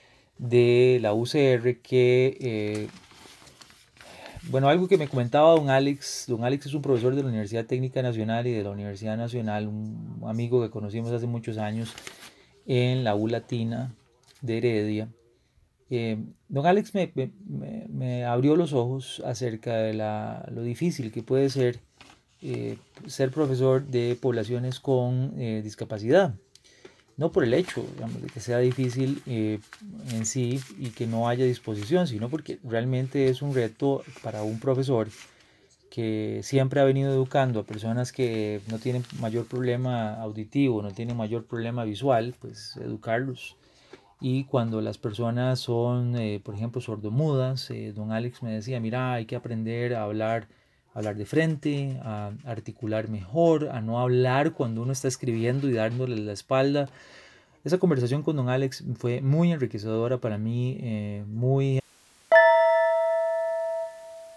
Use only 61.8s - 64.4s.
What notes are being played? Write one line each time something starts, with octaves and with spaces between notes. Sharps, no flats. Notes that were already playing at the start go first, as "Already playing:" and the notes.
E5 A#5 A6